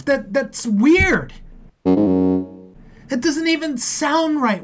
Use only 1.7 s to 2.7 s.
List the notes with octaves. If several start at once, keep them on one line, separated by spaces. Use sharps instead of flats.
F#2
G#2
F#2